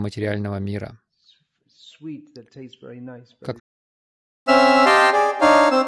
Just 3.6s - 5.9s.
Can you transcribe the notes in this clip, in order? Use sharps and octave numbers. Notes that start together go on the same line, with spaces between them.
C4 C#4 E5 E6 F6
G4 D#5 F5 G5 A5 C6
G#4 D5
D4 D#4 C#5 F5
C4 E6